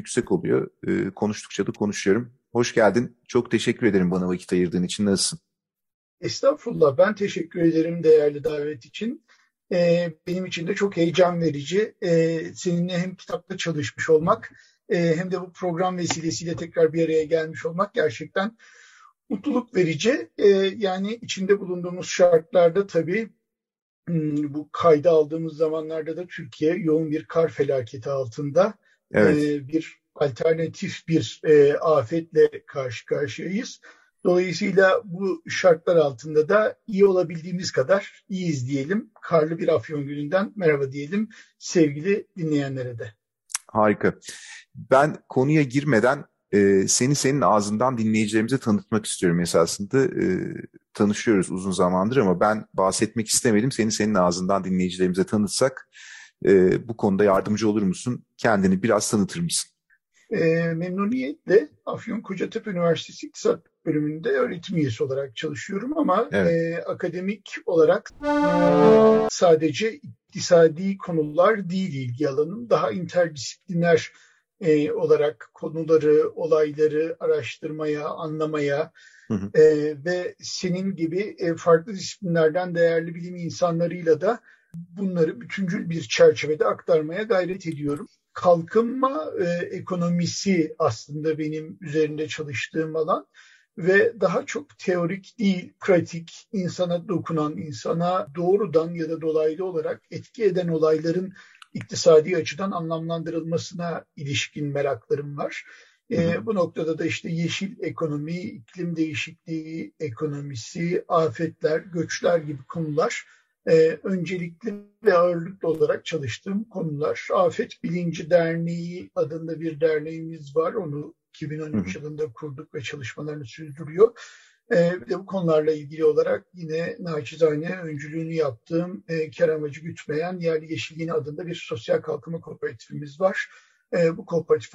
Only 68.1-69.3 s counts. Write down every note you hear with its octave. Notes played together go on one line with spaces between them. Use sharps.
D4
F3
D3
A3
D3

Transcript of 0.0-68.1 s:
yüksek oluyor. Ee, konuştukça da konuşuyorum. Hoş geldin. Çok teşekkür ederim bana vakit ayırdığın için. Nasılsın? Estağfurullah. Ben teşekkür ederim değerli davet için. Ee, benim için de çok heyecan verici. Ee, seninle hem kitapta çalışmış olmak e, hem de bu program vesilesiyle tekrar bir araya gelmiş olmak gerçekten mutluluk verici. E, yani içinde bulunduğumuz şartlarda tabii hmm, bu kayda aldığımız zamanlarda da Türkiye yoğun bir kar felaketi altında. Evet. E, bir alternatif bir e, afetle karşı karşıyayız. Dolayısıyla bu şartlar altında da iyi olabildiğimiz kadar iyiyiz diyelim. Karlı bir Afyon gününden merhaba diyelim sevgili dinleyenlere de. Harika. Ben konuya girmeden e, seni senin ağzından dinleyicilerimize tanıtmak istiyorum esasında. E, tanışıyoruz uzun zamandır ama ben bahsetmek istemedim. Seni senin ağzından dinleyicilerimize tanıtsak e, bu konuda yardımcı olur musun? Kendini biraz tanıtır mısın? E, memnuniyetle Afyon Kocatepe Üniversitesi İktisat bölümünde öğretim üyesi olarak çalışıyorum ama evet. e, akademik olarak